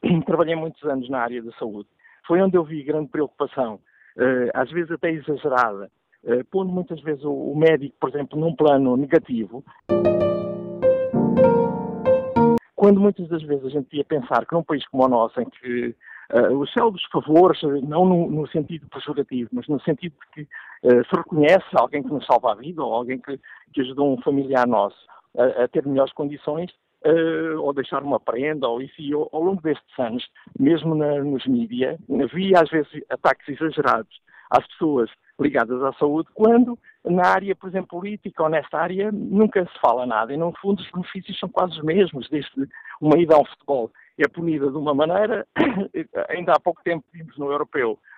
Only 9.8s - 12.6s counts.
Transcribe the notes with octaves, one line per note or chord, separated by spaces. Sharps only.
A#2 F3 G#3 D5
D#5
D5
C5
F2 D3 G3 A#3
C5
A#4
C5
D#3 A#3 A#4